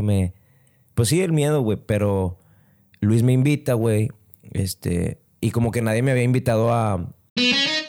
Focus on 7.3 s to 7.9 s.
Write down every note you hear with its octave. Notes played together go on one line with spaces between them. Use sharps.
B3
C#4
D#4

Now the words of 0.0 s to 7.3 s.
Me... Pues sí, el miedo, güey. Pero Luis me invita, güey. Este... Y como que nadie me había invitado a...